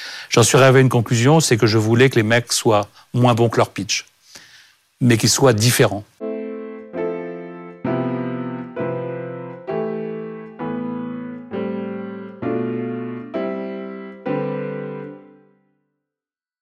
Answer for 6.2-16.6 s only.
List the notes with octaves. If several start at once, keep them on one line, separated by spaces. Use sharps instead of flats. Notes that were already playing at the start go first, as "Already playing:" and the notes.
Already playing: A3 C4 E4
F3 C4 E4 A4
C3 F3 B3 E4 G4
C3 F3 C4 E4 B4
E3 A3 E4 G4
A2 E3 B3
A2 G3 C4
B2 A3 D4 F4
G3 C4 E4
D3 G3 C4 G4 B4